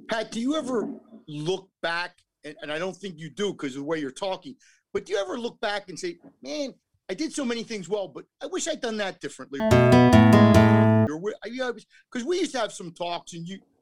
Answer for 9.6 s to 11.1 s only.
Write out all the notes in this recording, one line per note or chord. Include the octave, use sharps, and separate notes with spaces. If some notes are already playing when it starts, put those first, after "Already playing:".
Already playing: A3
B2
B3
A2
G#3
A2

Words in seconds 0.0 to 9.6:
Pat, do you ever look back, and, and I don't think you do because of the way you're talking, but do you ever look back and say, man, I did so many things well, but I wish I'd done that differently?